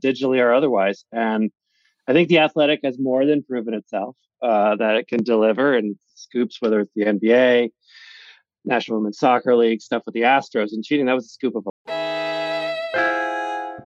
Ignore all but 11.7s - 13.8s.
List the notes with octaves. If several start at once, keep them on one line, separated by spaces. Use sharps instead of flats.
D#3 G#4 B4 E5
E4 F4 G#4 C5 F#5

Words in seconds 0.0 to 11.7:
digitally or otherwise. And I think the Athletic has more than proven itself uh, that it can deliver and scoops, whether it's the NBA, National Women's Soccer League, stuff with the Astros and cheating. That was a scoop of a